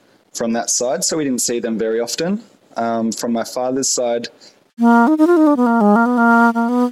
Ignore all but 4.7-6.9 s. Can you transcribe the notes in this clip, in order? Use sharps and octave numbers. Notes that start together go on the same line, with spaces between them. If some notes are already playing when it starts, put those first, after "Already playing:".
A#3
D#4
D#4
F4
D#4
D4
B3
A#3
G#3
A#3
B3
A#3
A#3
B3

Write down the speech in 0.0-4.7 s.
from that side. So we didn't see them very often. Um, from my father's side